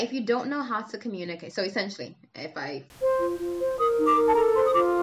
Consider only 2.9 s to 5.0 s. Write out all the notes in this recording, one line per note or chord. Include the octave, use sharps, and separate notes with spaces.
C5
F4
F4
C5
A#4 D#6
D#4
D6
A#4
A5
A4 A#5
C5 C6
D#6
F4 D6